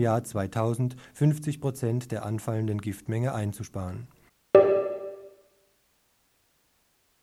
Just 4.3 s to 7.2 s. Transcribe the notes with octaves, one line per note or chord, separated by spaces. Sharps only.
G4 D5